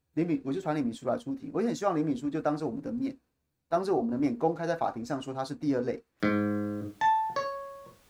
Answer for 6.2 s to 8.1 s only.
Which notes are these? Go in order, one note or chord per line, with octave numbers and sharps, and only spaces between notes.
G#2
A5
C#5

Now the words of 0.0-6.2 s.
林敏，我就传林敏书来出庭，我也很希望林敏书就当着我们的面，当着我们的面公开在法庭上说他是第二类。